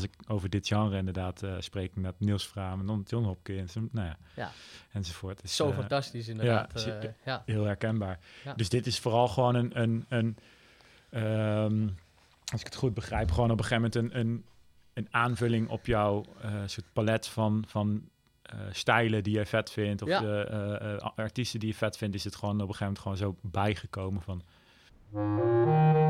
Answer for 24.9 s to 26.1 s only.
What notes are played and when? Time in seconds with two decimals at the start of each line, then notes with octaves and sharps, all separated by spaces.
25.10 G#2
25.38 A#2
25.65 D#3
25.93 D#3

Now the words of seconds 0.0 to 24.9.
ik over dit genre inderdaad uh, spreek met Niels Vraam, John Hopkins, nou ja, ja. enzovoort. Dus, Zo fantastisch inderdaad. Ja, ja. heel herkenbaar. Dus dit is vooral gewoon een, een, een um, als ik het goed begrijp, gewoon op een gegeven moment een, een, een aanvulling op jouw soort palet van, van uh, stijlen die je vet vindt of de uh, uh, artiesten die je vet vindt, is het gewoon op een gegeven moment gewoon zo bijgekomen van.